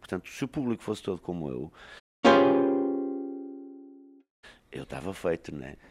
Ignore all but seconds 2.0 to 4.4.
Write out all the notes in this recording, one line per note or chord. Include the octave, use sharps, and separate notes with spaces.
C#4 F4 G4 G#4 B4 C5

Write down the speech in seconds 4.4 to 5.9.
eu estava feito, não é?